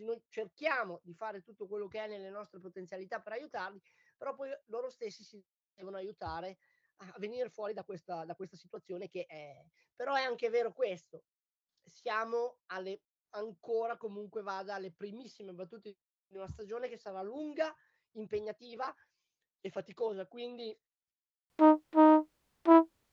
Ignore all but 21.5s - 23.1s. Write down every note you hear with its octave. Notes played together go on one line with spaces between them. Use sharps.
D#4
D#4
E4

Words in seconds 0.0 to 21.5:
Noi cerchiamo di fare tutto quello che è nelle nostre potenzialità per aiutarli, però poi loro stessi si devono aiutare a venire fuori da questa, da questa situazione che è... Però è anche vero questo, siamo alle, ancora comunque vada alle primissime battute di una stagione che sarà lunga, impegnativa e faticosa, quindi